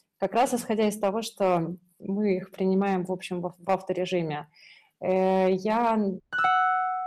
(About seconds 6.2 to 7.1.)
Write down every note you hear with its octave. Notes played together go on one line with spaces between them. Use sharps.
F#6
E6
F#5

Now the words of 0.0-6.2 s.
как раз исходя из того, что мы их принимаем, в общем, в авторежиме. Э, я